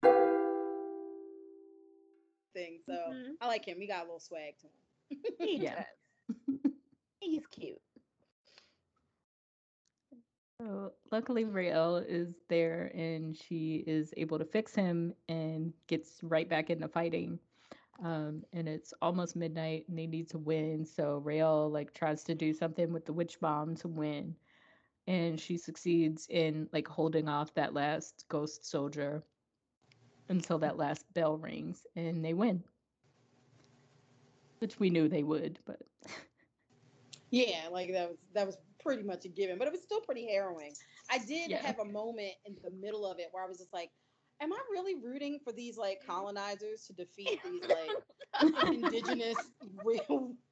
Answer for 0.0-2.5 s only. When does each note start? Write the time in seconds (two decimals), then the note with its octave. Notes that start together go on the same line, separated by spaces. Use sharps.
0.03 E4 G4 B4 F5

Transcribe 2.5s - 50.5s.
thing. So Mhm. I like him. He got a little swag to him. he Yeah. does he's cute So luckily, Raelle is there and she is able to fix him and gets right back into fighting. Um, and it's almost midnight and they need to win. So Raelle like tries to do something with the witch bomb to win. And she succeeds in like holding off that last ghost soldier until that last bell rings and they win. Which we knew they would, but Yeah, like that was that was pretty much a given, but it was still pretty harrowing. I did Yeah. have a moment in the middle of it where I was just like, "Am I really rooting for these like mm-hmm. colonizers to defeat these like indigenous real?"